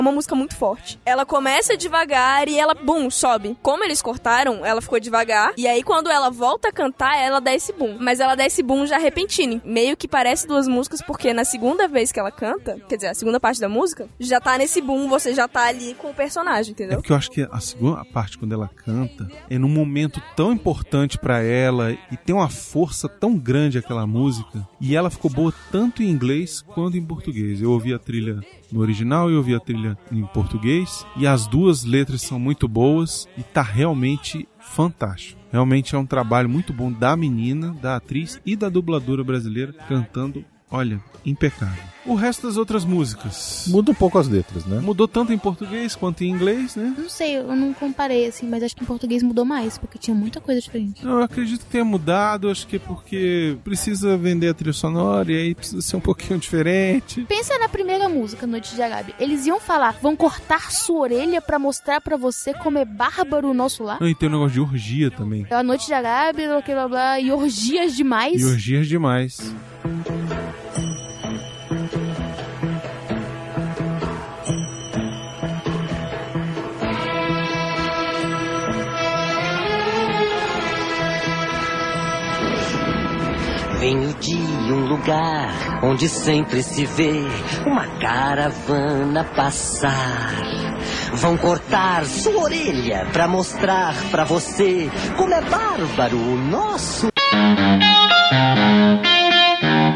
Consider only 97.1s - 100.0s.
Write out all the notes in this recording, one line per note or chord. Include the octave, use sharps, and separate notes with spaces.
C#5
G#2
G2
G#4
F5
C3
G#2
F4
F4
D#2